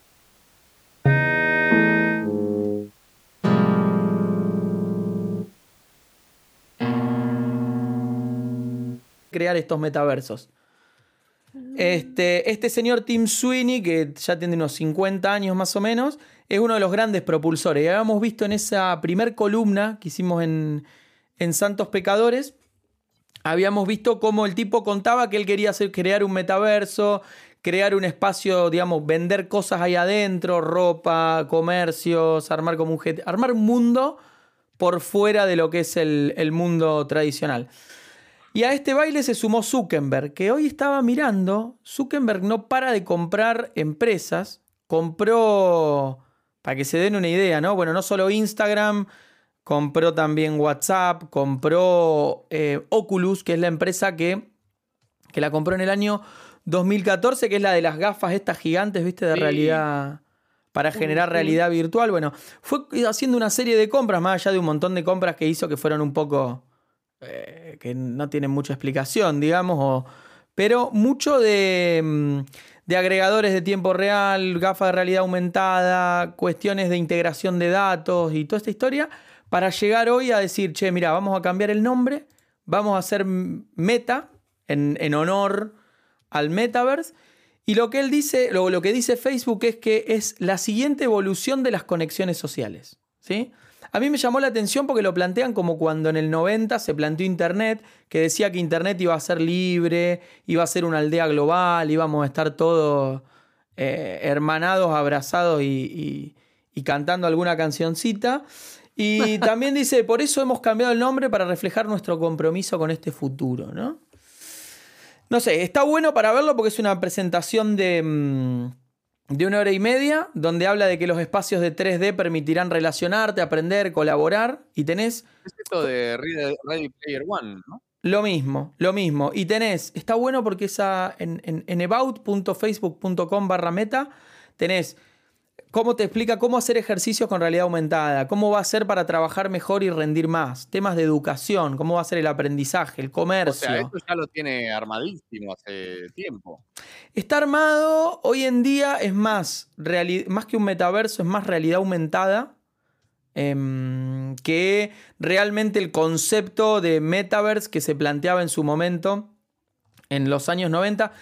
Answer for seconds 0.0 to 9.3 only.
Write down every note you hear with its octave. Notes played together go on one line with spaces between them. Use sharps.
E2 C#3 D#4
E3 A3
G#2
A2 C3 F3 G3 G#3 A#3
B2 A#3